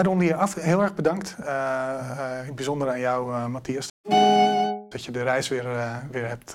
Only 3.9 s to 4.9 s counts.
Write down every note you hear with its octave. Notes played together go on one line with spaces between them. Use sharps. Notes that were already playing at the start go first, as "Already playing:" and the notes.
G#3 F#5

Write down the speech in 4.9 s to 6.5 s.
dat je de reis weer, weer hebt